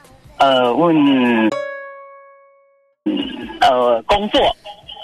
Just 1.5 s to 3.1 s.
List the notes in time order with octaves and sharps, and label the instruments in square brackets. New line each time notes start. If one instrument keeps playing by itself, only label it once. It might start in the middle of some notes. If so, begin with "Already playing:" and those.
[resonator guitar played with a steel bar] C#5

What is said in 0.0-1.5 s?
呃，问